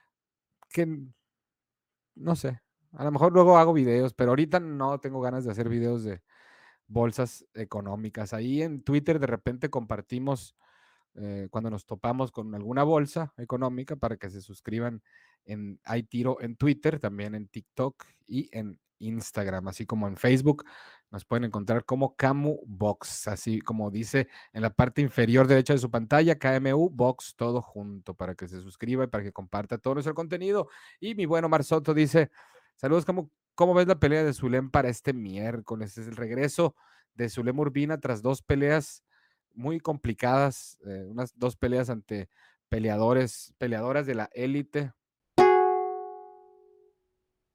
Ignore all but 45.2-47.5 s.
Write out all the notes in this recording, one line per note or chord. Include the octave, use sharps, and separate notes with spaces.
F#4 G#4